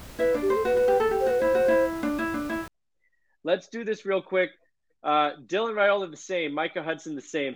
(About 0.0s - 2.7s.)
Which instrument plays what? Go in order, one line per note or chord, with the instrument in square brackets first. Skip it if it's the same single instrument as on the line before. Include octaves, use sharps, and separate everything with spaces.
[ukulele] E4 E5 [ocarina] B4
[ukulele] D4 D5
[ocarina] G4
[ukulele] C5
[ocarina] A4
[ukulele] F#4 [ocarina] B4
[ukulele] F#4
G4
A4
G4
[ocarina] C5
[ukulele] F#4 [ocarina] B4
[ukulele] E4 [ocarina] C5
[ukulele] F#4
E4
D4
E4
D4
E4